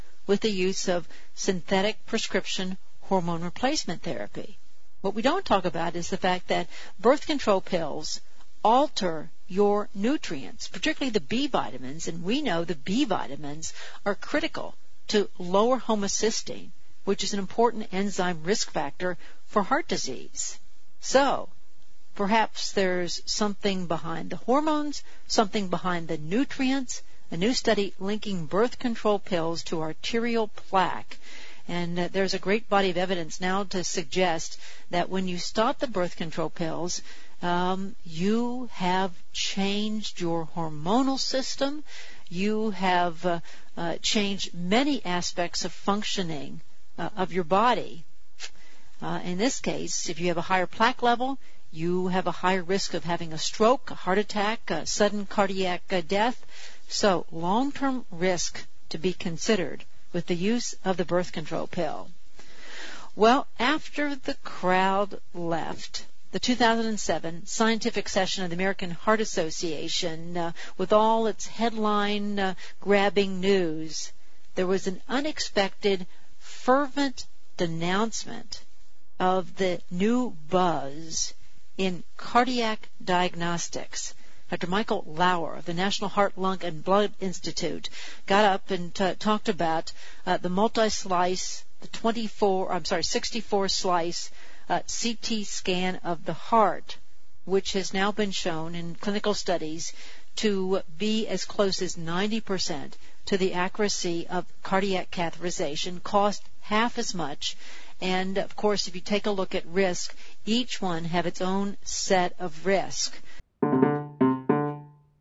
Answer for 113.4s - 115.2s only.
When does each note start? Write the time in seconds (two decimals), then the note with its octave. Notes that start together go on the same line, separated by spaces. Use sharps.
113.62 D3
113.72 C3
113.82 D3
114.21 C3
114.49 D3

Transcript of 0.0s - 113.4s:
with the use of synthetic prescription hormone replacement therapy. What we don't talk about is the fact that birth control pills alter your nutrients, particularly the B vitamins, and we know the B vitamins are critical to lower homocysteine, which is an important enzyme risk factor for heart disease. So, perhaps there's something behind the hormones, something behind the nutrients, a new study linking birth control pills to arterial plaque. And uh, there's a great body of evidence now to suggest that when you stop the birth control pills, um, you have changed your hormonal system. You have uh, uh, changed many aspects of functioning uh, of your body. Uh, in this case, if you have a higher plaque level, you have a higher risk of having a stroke, a heart attack, a sudden cardiac uh, death. So, long-term risk to be considered with the use of the birth control pill. Well, after the crowd left, the 2007 scientific session of the American Heart Association, uh, with all its headline uh, grabbing news, there was an unexpected, fervent denouncement of the new buzz in cardiac diagnostics. Dr. Michael Lauer of the National Heart, Lung, and Blood Institute got up and t- talked about uh, the multi-slice, the 24, I'm sorry, 64 slice uh, CT scan of the heart, which has now been shown in clinical studies to be as close as 90% to the accuracy of cardiac catheterization, cost half as much, and of course, if you take a look at risk, each one have its own set of risk.